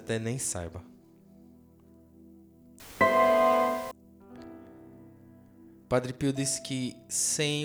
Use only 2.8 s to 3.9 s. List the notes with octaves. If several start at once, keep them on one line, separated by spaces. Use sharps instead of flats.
A2 D3 B3 C5 E5 C6 B6